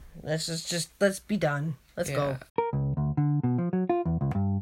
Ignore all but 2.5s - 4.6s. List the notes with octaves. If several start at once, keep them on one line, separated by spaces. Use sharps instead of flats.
A#4
C#2
D2
D3
B2
F3
F#3
F4
E2
C#2
G2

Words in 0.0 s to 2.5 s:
Let's just, just, let's be done. Let's go.